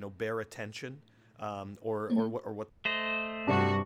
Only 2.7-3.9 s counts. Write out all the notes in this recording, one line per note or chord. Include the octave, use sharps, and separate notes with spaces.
A3 C5 D#5
G2 C3 D4 F#4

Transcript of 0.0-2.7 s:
know bare attention um, or, or what or what